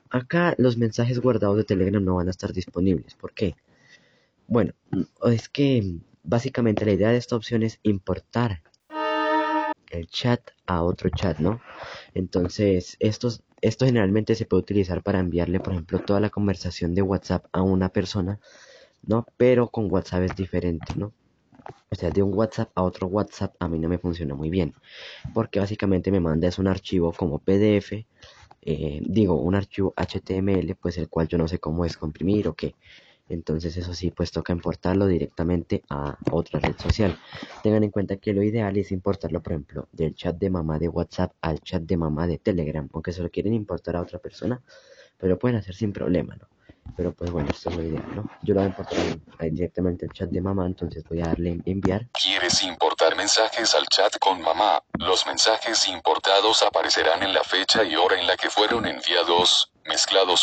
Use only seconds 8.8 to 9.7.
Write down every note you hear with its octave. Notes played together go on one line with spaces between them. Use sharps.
D#4 A4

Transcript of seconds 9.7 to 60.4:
el chat a otro chat, ¿no? Entonces, estos, esto generalmente se puede utilizar para enviarle, por ejemplo, toda la conversación de WhatsApp a una persona, ¿no? Pero con WhatsApp es diferente, ¿no? O sea, de un WhatsApp a otro WhatsApp a mí no me funciona muy bien. Porque básicamente me manda es un archivo como PDF eh, digo, un archivo HTML, pues el cual yo no sé cómo es comprimir o qué. Entonces eso sí, pues toca importarlo directamente a otra red social. Tengan en cuenta que lo ideal es importarlo, por ejemplo, del chat de mamá de WhatsApp al chat de mamá de Telegram, aunque se lo quieren importar a otra persona, pero pueden hacer sin problema, ¿no? Pero pues bueno, esto es lo ideal, ¿no? Yo lo voy a importar directamente al chat de mamá, entonces voy a darle enviar. ¿Quieres importar mensajes al chat con mamá? Los mensajes importados aparecerán en la fecha y hora en la que fueron enviados, mezclados